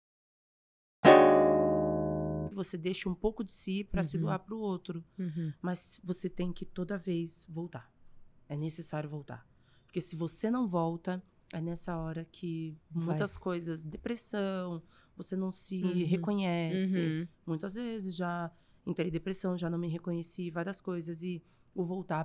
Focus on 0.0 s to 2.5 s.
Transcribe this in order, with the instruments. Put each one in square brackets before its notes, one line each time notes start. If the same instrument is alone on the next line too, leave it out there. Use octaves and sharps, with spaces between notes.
[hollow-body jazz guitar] D#2 G#3 D4 D#4 F#4 C#5